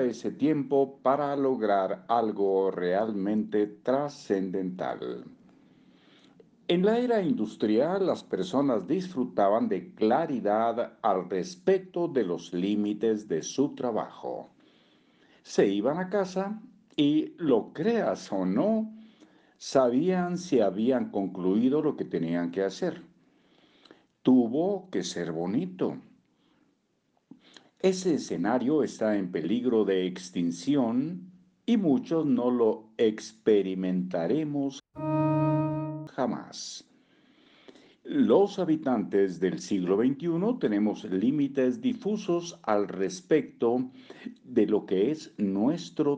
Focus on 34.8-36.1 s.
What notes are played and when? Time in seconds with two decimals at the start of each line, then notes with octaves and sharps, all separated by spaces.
34.98 D3 D#4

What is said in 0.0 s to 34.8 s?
ese tiempo para lograr algo realmente trascendental. En la era industrial las personas disfrutaban de claridad al respecto de los límites de su trabajo. Se iban a casa y, lo creas o no, sabían si habían concluido lo que tenían que hacer. Tuvo que ser bonito. Ese escenario está en peligro de extinción y muchos no lo experimentaremos